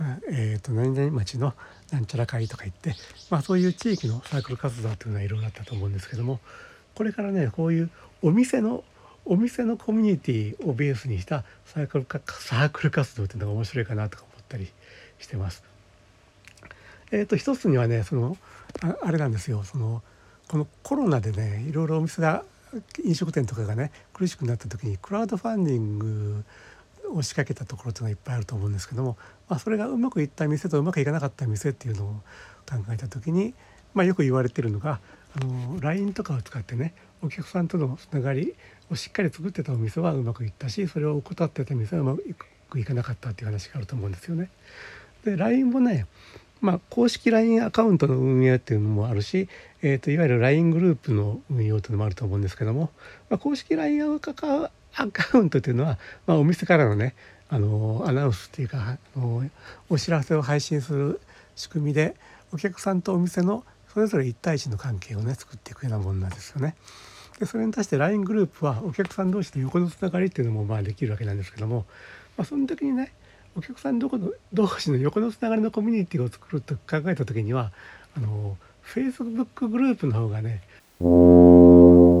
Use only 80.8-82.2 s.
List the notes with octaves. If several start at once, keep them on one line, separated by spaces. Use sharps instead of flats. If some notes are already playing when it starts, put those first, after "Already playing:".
F2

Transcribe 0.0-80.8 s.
えーと、何々町のなんちゃら会とか言って、まあ、そういう地域のサークル活動というのはいろいろあったと思うんですけどもこれからねこういうお店のお店のコミュニティをベースにしたサークルかサークル活動っていうのが面白いかなとか思ったりしてます。えーと、一つにはねそのあれなんですよそのこのコロナでねいろいろお店が飲食店とかがね苦しくなった時にクラウドファンディングを仕掛けたところっていうのがいっぱいあると思うんですけども、まあ、それがうまくいった店とうまくいかなかった店っていうのを考えた時に、まあ、よく言われてるのが あの LINE とかを使ってねお客さんとのつながり をしっかり作ってたお店はうまくいったしそれを怠ってた店はうまくいかなかったっていう話があると思うんですよね。で LINE もね まあ、公式 LINE アカウントの運営っていうのもあるし、えーと、いわゆる LINE グループの運用というのもあると思うんですけども、まあ、公式 LINE アカ ウントっていうのは、まあ、お店からのねあのアナウンスっていうかあのお知らせを配信する仕組みでお客さんとお店の それぞれ1対1の関係をね作っていくようなものなんですよね。でそれに対して LINE グループはお客さん同士で横のつながりっていうのもまあできるわけなんですけども、まあ、その時にねお客さんどこの同士の横のつながりのコミュニティを作ると考えた時には あの Facebook グループの方がね